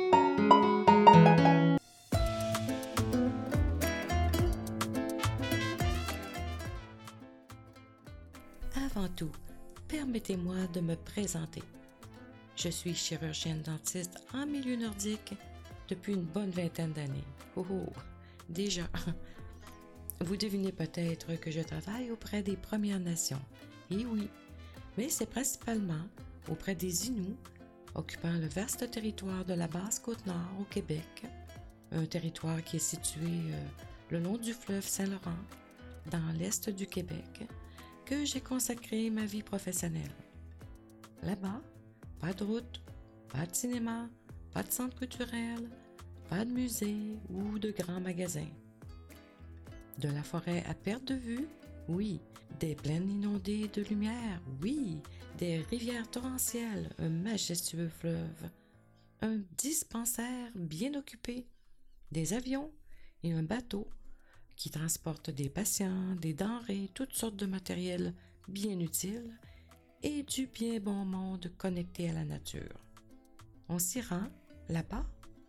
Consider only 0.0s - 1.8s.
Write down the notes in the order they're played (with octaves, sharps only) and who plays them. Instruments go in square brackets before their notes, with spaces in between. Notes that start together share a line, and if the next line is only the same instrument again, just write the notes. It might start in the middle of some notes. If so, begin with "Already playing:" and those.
Already playing: [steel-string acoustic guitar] F#4
[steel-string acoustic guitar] C#4 [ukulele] A#5
[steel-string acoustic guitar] G#3
[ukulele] B5
[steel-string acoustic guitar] F#4
[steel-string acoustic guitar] G#3 [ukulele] A#5
[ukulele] A#5
[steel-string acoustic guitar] E3
[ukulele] G#5
[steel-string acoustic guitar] C#4
[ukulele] G#5